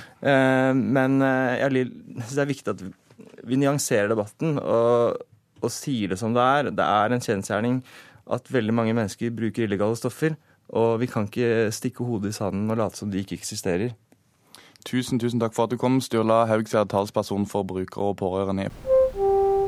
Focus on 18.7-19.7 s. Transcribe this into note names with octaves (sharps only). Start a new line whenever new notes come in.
C5
G4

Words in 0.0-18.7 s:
Eh, men eh, jeg syns det er viktig at vi nyanserer debatten. og og sier det som det er. Det er en kjensgjerning at veldig mange mennesker bruker illegale stoffer. Og vi kan ikke stikke hodet i sanden og late som de ikke eksisterer. Tusen tusen takk for at du kom, Sturla Haugsjerd, talsperson for brukere og pårørende i